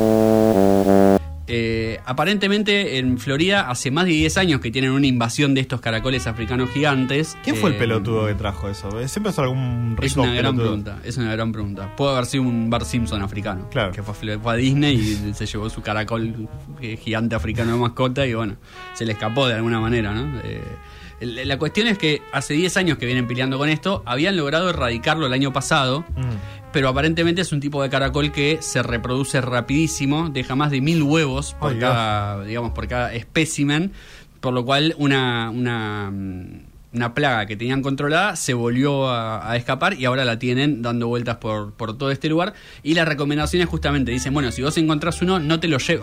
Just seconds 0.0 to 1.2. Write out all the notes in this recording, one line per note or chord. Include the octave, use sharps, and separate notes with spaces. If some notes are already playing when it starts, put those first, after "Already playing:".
Already playing: A2
G2
G2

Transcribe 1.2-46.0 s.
Eh, aparentemente en Florida hace más de 10 años que tienen una invasión de estos caracoles africanos gigantes. ¿Quién fue el Eh, pelotudo que trajo eso? Siempre es algún rico Es una gran pelotudo. pregunta, es una gran pregunta. Puede haber sido un Bart Simpson africano. Claro. Que fue, fue a Disney y se llevó su caracol eh, gigante africano de mascota y bueno, se le escapó de alguna manera, ¿no? Eh, la cuestión es que hace 10 años que vienen peleando con esto, habían logrado erradicarlo el año pasado, Mm. pero aparentemente es un tipo de caracol que se reproduce rapidísimo, deja más de mil huevos por Dios. cada, digamos, por cada espécimen, por lo cual una, una, mm, una plaga que tenían controlada se volvió a, a escapar y ahora la tienen dando vueltas por, por todo este lugar. Y la recomendación es justamente, dicen, bueno, si vos encontrás uno, no te lo lleves,